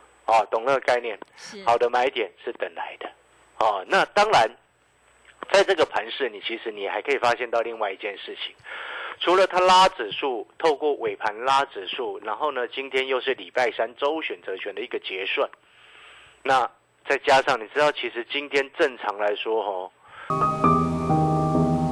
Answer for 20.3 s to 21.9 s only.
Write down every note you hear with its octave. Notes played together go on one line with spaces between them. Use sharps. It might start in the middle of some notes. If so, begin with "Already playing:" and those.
Already playing: C3 D#3 C#6 D#6
D#6
E2 D6
D#3
E2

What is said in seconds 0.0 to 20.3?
哦，懂那个概念？是好的买点是等来的，哦，那当然。在这个盘市，你其实你还可以发现到另外一件事情，除了它拉指数，透过尾盘拉指数，然后呢，今天又是礼拜三周选择权的一个结算，那再加上你知道，其实今天正常来说，哦，